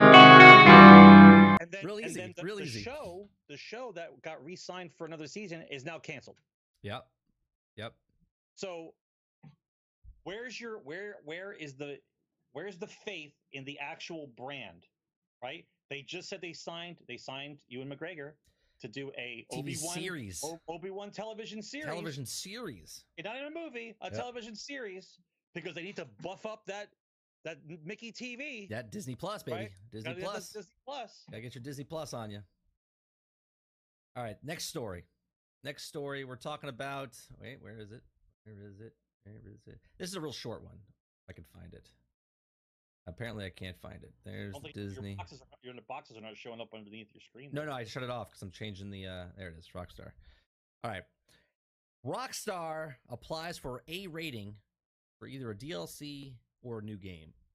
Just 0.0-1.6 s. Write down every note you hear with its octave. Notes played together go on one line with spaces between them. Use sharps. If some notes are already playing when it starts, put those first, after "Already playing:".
Already playing: C3 D#3 G#3
F#4
F#4
G2 E3 G3 F4